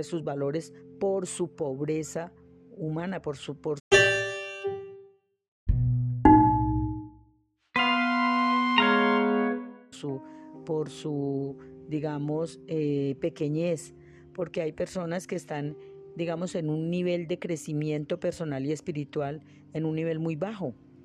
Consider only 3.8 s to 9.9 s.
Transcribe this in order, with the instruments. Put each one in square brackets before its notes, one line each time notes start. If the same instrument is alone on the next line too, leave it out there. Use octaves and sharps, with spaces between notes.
[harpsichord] G4 D5
[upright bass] B2
[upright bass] B1 A2 [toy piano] D#4
[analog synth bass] B3 [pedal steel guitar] B4 F5 [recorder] C6
[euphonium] G#3 [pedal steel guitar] C#5 F5 A#5